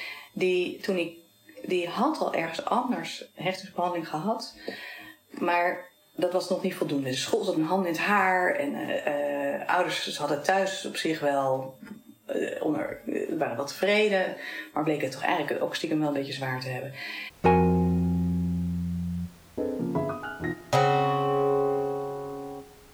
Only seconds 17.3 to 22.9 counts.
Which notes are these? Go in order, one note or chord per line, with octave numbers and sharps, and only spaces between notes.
F2 F#4 A#4 G#5
C4 D4 G#4 A4 B4 D#5
C#3 F3 A#3
G1 G#4 E5 B5
D#6
G#5 F6 F#6
B1 E2 F4 A#6
C#3 C4 F#4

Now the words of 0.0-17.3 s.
Die toen ik, die had al ergens anders hechtingsbehandeling gehad. Maar dat was nog niet voldoende. De school zat een hand in het haar. En eh, ouders hadden thuis op zich wel eh, onder, waren wel tevreden. Maar bleek het toch eigenlijk ook stiekem wel een beetje zwaar te hebben.